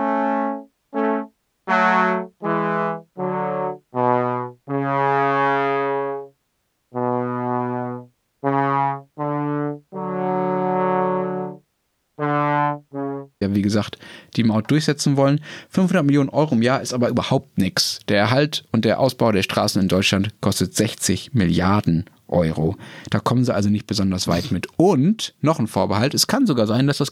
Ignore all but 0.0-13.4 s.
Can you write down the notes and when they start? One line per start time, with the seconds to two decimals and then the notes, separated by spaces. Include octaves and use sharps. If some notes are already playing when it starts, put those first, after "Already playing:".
Already playing: A3 C#4
0.94 A3 C#4
1.69 F#3 A3
2.44 E3 G#3
3.18 D3 F#3
3.94 B2
4.69 C#3
6.94 B2
8.43 C#3
9.19 D3
9.94 D3 F#3
12.19 D3
12.94 C#3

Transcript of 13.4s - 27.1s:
ja, wie gesagt, die Maut durchsetzen wollen. 500 Millionen Euro im Jahr ist aber überhaupt nichts. Der Erhalt und der Ausbau der Straßen in Deutschland kostet 60 Milliarden Euro. Da kommen sie also nicht besonders weit mit. Und noch ein Vorbehalt, es kann sogar sein, dass das